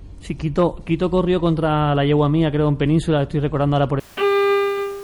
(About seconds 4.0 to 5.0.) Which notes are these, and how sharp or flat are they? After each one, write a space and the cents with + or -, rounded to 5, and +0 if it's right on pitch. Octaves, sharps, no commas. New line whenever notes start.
G4 +35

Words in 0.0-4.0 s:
Sí, Quito, Quito corrió contra la yegua mía, creo, en Península, estoy recordando ahora por